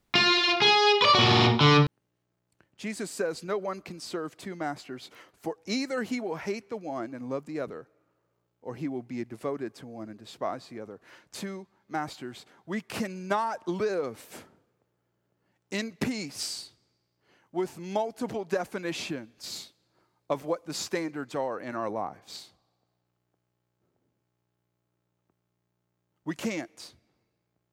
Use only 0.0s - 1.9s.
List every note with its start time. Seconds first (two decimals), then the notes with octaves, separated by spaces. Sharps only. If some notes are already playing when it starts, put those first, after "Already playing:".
0.15 F4
0.62 G#4
1.02 B4 D5
1.15 A#2 F#4
1.61 D3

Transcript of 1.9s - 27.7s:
Jesus says, No one can serve two masters, for either he will hate the one and love the other, or he will be devoted to one and despise the other. Two masters. We cannot live in peace with multiple definitions of what the standards are in our lives. We can't.